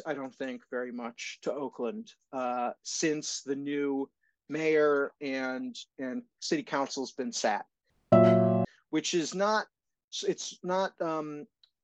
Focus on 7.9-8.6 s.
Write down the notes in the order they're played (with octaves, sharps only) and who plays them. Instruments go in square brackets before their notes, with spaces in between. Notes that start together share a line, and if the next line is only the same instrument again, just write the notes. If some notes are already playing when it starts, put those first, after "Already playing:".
[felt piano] A#2 F#3 E5